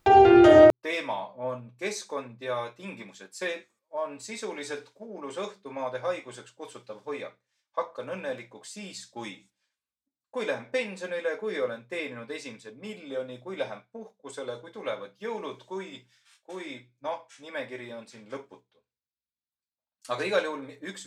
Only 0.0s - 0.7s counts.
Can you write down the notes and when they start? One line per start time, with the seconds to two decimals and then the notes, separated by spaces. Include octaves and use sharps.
0.06 G4
0.25 F4
0.44 D#4